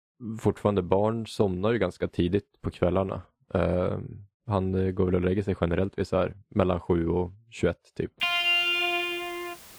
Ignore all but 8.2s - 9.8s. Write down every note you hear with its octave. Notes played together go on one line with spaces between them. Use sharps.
F4